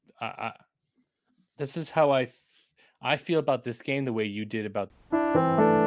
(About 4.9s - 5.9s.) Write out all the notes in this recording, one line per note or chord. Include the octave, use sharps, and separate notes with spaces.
D4 E4
E3 C4
A3 D4